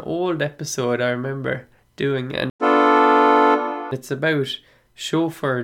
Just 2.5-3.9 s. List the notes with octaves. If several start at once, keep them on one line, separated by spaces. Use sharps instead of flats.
B3 D4 F4 A4